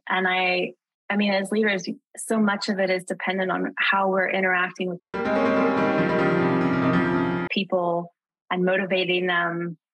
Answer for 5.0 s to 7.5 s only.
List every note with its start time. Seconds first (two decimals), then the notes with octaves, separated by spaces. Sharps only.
5.14 G3 A#3
5.25 G#3 C4
5.35 A#3 C#4
5.45 G#3 C4
5.56 G3 A#3
5.77 D#3 G3
5.98 C#3 F3
6.09 D#3 G3
6.19 C#3 F3
6.30 C#3
6.40 C3
6.61 C#3
6.73 C#3
6.82 C3 D#3
6.93 C#3 F3
7.14 C#3